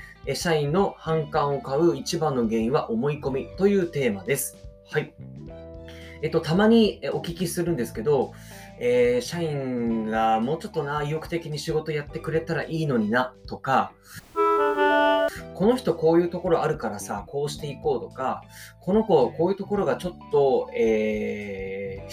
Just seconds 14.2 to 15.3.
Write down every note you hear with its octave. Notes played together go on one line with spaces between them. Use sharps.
E4 G#4
D4
D4 G4
E5